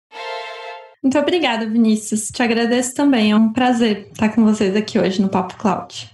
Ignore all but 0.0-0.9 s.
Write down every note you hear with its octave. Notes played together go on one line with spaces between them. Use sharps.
A4 A#4 C5 E5 F5 A5